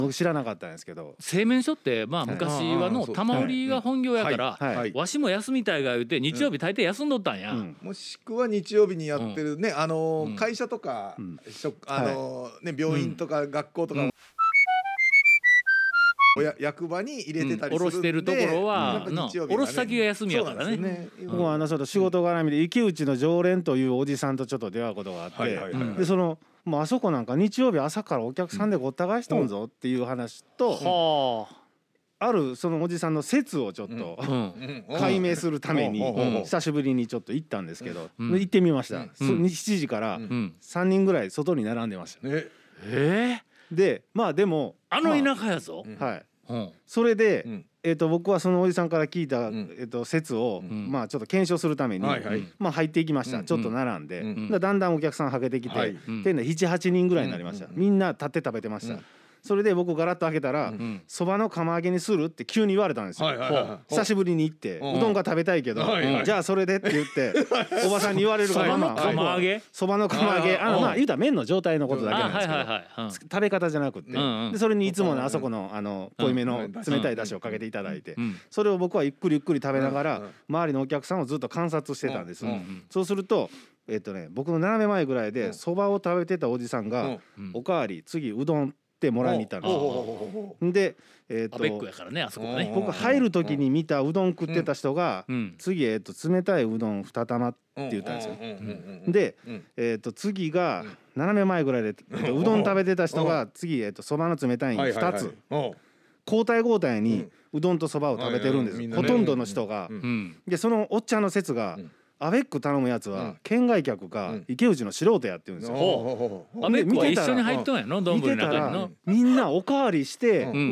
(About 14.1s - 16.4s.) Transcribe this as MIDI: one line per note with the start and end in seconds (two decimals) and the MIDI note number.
14.39 14.52 88
14.53 14.63 97
14.67 14.82 78
14.84 14.96 79
14.98 15.10 96
15.12 15.21 97
15.24 15.37 98
15.44 15.59 95
15.67 15.90 91
15.92 16.11 89
16.19 16.34 85